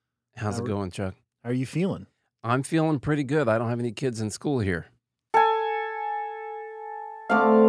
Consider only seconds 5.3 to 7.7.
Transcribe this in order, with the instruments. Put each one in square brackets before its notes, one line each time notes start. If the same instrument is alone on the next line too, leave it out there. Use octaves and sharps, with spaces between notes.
[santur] A4 G#5
[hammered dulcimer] D3 A3 C4 [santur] F5 D6